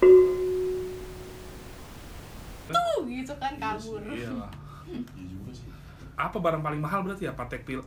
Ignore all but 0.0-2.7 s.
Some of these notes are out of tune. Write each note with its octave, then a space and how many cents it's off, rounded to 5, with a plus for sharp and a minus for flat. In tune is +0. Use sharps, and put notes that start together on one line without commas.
F#4 -10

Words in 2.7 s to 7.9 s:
hantu gitu kan kabur. Iya lah. Iya juga sih. Apa barang paling mahal berarti ya Patek Philip?